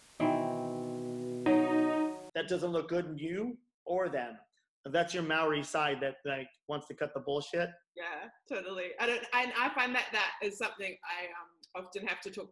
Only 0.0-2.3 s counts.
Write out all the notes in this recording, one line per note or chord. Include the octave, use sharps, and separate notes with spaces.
B2 D#3 E3 C4
F#3 D#4